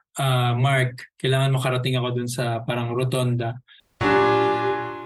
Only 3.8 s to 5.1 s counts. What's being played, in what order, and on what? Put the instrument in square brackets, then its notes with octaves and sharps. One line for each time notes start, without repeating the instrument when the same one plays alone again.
[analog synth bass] A#2 [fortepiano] F#3 D4 [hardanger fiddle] F4 G#5 [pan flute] G4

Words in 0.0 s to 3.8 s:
uh, mark. Kailangan makarating ako dun sa parang rotonda.